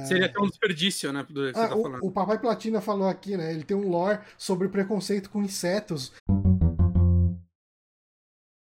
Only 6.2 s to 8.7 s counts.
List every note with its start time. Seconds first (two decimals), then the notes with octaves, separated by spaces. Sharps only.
6.29 G2
6.45 F#2
6.61 E2
6.79 F2
6.95 F2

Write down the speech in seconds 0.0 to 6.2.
Seria até um desperdício, né? Do que ah, tá o, o, Papai Platina falou aqui, né? Ele tem um lore sobre preconceito com insetos.